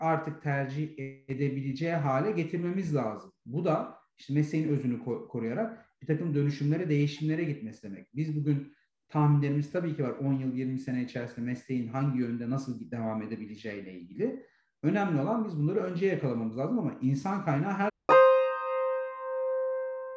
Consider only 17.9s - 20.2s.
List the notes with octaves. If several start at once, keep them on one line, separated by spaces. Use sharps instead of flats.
C5 A#5 D#6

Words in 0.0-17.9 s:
artık tercih edebileceği hale getirmemiz lazım. Bu da işte mesleğin özünü koruyarak bir takım dönüşümlere, değişimlere gitmesi demek. Biz bugün tahminlerimiz tabii ki var 10 yıl, 20 sene içerisinde mesleğin hangi yönde nasıl devam edebileceğiyle ilgili. Önemli olan biz bunları önce yakalamamız lazım ama insan kaynağı her